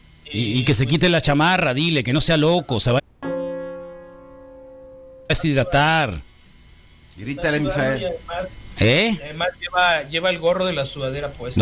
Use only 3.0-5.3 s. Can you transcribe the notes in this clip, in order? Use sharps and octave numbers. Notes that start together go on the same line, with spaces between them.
F3 C#4